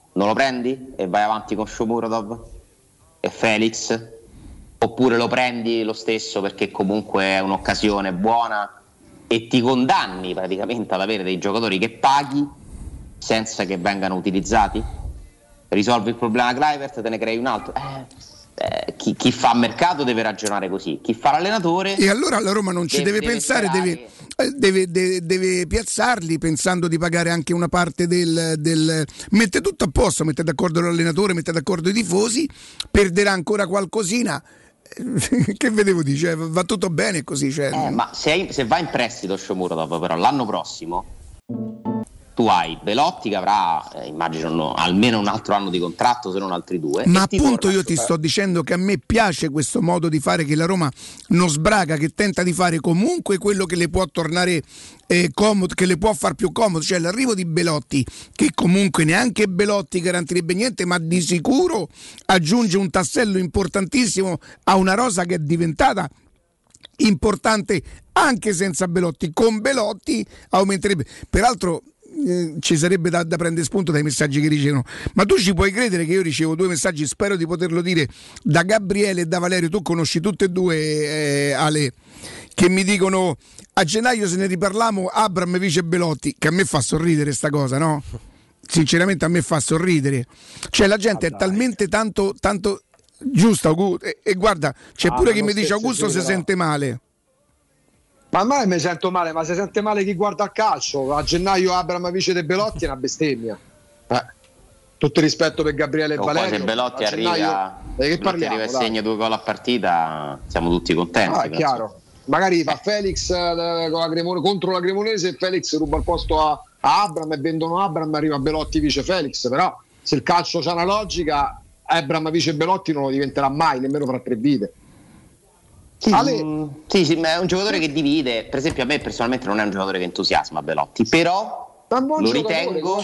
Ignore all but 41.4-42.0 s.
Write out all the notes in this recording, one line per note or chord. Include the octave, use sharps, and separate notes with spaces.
A#2 A3
A#2 A3 A5